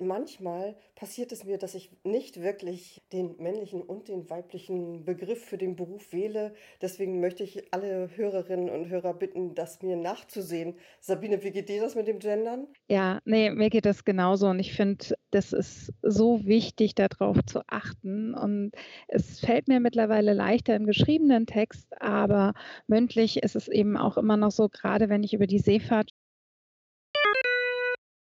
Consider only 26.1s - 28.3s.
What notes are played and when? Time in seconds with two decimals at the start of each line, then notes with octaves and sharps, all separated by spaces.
27.15 D5
27.25 G#4
27.35 C5
27.44 B4